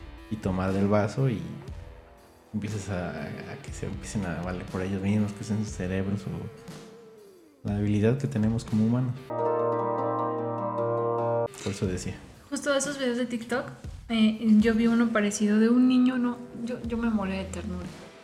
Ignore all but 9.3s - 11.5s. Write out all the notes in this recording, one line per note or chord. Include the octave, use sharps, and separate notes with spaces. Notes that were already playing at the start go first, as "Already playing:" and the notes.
Already playing: A#2 D#4 G4
A#3 A#4
F4 A4
A#2
D#4 G4
G3
A#2 C4 D#4
A#3
A#2
G3
A#2
A#3
A#2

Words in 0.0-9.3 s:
y tomar del vaso y empiezas a, que se empiecen a valer por ellos mismos, que es en su cerebro, la habilidad que tenemos como humanos.